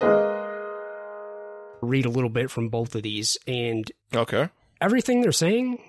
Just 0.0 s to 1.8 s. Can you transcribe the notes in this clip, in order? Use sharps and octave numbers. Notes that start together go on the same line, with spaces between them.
G#3 A#3 G#4 B4 D#5